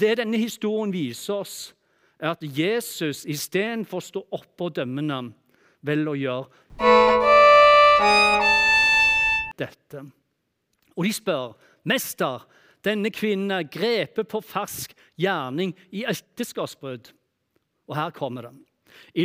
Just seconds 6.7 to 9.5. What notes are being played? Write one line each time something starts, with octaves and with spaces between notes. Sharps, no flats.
A3 B4
D5 E5
G#3 D#6
A5